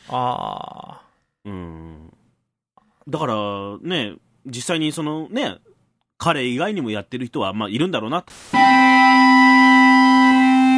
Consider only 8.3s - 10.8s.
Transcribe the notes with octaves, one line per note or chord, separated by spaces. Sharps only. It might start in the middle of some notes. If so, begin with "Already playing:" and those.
C4 G5 B5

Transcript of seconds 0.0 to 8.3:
あうん。だから、ね、実際にそのね、彼以外にもやってる人は、まあ、いるんだろうな。